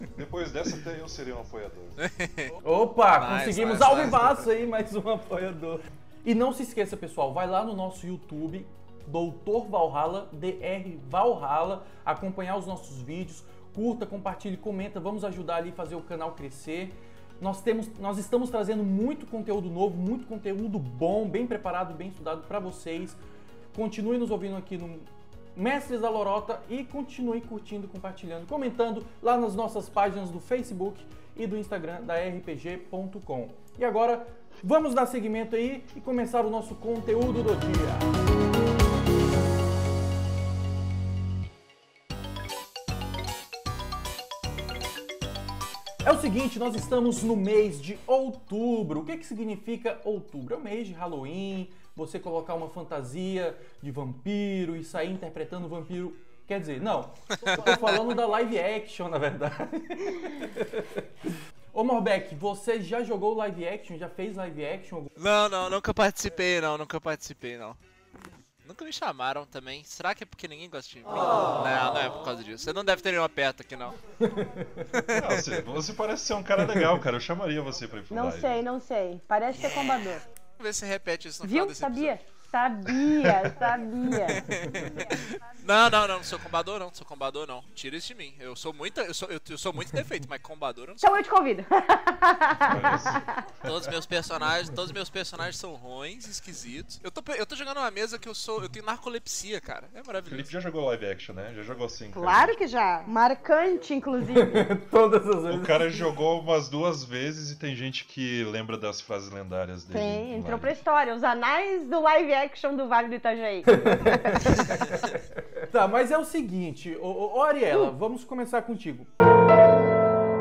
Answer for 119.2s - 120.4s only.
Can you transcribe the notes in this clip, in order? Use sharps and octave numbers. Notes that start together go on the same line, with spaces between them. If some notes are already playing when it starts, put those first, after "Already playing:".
Already playing: A2 F3 A3 A#4
E5